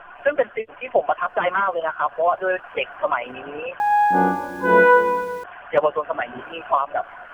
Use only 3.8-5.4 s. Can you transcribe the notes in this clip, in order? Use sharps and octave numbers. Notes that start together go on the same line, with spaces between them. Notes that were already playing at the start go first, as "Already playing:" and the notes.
Already playing: G#5
F#2 F3 B3 D4
F#2 F3 A3 C#4 B4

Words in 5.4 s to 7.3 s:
เยาวชนสมัยนี้มีความแบบ